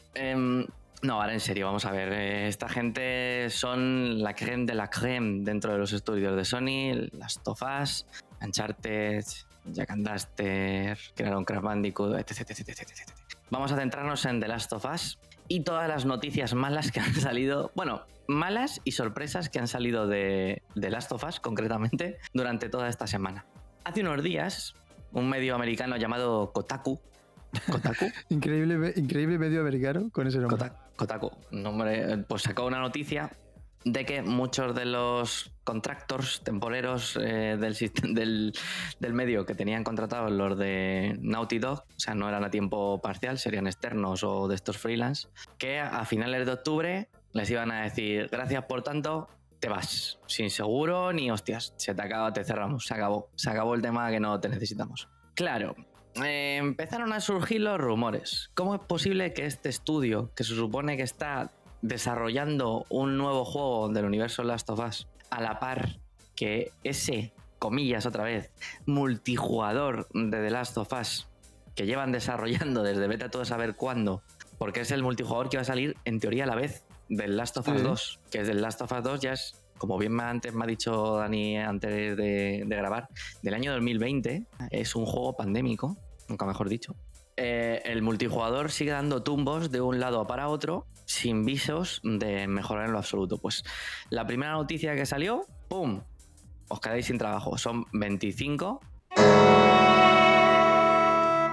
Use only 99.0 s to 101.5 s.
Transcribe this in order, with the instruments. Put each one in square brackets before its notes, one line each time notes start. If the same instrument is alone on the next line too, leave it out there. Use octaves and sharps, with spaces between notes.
[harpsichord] D2 G#2 F#3 [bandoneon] E4 E5 [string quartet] F#4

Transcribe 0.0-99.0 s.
Em, no, ahora en serio, vamos a ver. eh, esta gente son la creme de la creme dentro de los estudios de Sony, las Tofas, Uncharted, Jack and Duster, crearon Crash Bandicoot, etc. Vamos a centrarnos en The Last of Us y todas las noticias malas que han salido, bueno, malas y sorpresas que han salido de The Last of Us concretamente durante toda esta semana. Hace unos días, un medio americano llamado Kotaku, Kotaku, Increíble, increíble medio americano con ese nombre. Kota- Kotaku, nombre, pues sacó una noticia de que muchos de los contractors temporeros eh, del, del, del medio que tenían contratados los de Naughty Dog, o sea, no eran a tiempo parcial, serían externos o de estos freelance, que a finales de octubre les iban a decir, gracias por tanto, te vas, sin seguro ni hostias, se te acaba, te cerramos, se acabó, se acabó el tema que no te necesitamos. Claro, eh, empezaron a surgir los rumores. ¿Cómo es posible que este estudio, que se supone que está desarrollando un nuevo juego del universo Last of Us, a la par que ese, comillas otra vez, multijugador de The Last of Us, que llevan desarrollando desde vete a todo saber cuándo, porque es el multijugador que va a salir en teoría a la vez del Last of Us Sí. 2, que es del Last of Us 2 ya es, como bien antes me ha dicho Dani antes de, de grabar, del año 2020, es un juego pandémico, nunca mejor dicho. Eh, el multijugador sigue dando tumbos de un lado para otro sin visos de mejorar en lo absoluto. Pues la primera noticia que salió, ¡pum! Os quedáis sin trabajo. Son 25